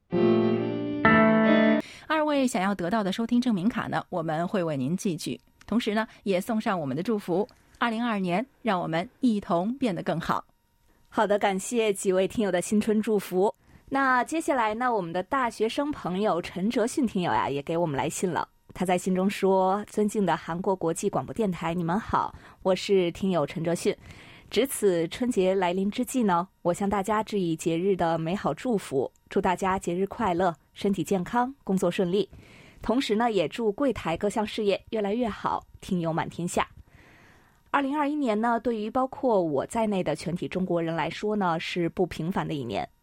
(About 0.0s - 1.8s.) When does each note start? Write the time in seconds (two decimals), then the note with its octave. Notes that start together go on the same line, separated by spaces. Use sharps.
0.12 A#2 F3 A3 G4
0.57 D4
1.05 E3 A3 E6
1.43 G3 D4 D#4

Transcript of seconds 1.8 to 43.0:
二位想要得到的收听证明卡呢，我们会为您寄去，同时呢，也送上我们的祝福。二零二二年，让我们一同变得更好。好的，感谢几位听友的新春祝福。那接下来呢，我们的大学生朋友陈哲迅听友呀，也给我们来信了。他在信中说：“尊敬的韩国国际广播电台，你们好，我是听友陈哲迅。”值此春节来临之际呢，我向大家致以节日的美好祝福，祝大家节日快乐，身体健康，工作顺利。同时呢，也祝柜台各项事业越来越好，听友满天下。二零二一年呢，对于包括我在内的全体中国人来说呢，是不平凡的一年。